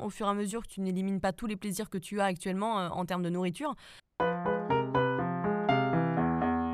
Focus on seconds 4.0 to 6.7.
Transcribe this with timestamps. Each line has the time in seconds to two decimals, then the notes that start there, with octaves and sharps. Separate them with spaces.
4.20 F3 B4
4.45 G#3 B4
4.69 C3 A#4
4.94 C3 B4
5.19 F3
5.44 G#3
5.69 C3 F5
5.93 E3
6.17 E2
6.42 E2